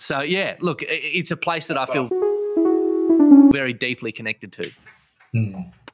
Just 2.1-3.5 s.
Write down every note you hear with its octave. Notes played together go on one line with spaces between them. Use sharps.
F#4
G#4
E4
F#4
E4
D4
C#4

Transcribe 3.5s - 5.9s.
very deeply connected to.